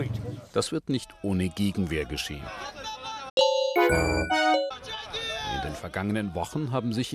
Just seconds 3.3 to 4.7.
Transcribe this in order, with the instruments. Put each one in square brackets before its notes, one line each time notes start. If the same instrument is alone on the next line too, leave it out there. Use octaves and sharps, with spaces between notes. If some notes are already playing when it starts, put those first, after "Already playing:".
[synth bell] C5 C#5 A5
[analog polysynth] F4 G#4 B4 [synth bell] C#7
[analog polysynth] B1 E2 D7 [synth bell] F#6
[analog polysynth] D#4 F#5
[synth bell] C#5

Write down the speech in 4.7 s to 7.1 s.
In den vergangenen Wochen haben sich